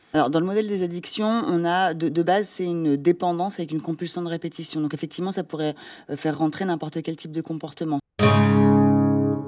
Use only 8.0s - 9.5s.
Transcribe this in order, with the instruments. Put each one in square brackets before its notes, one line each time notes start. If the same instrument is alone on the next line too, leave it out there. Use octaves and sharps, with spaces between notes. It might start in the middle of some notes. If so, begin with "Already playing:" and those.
[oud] G#2 C#3